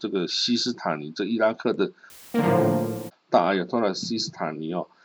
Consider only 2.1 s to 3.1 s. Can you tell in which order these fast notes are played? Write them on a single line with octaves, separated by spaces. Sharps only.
A#3 D3 F3 A2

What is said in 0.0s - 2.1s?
这个西斯塔尼，这伊拉克的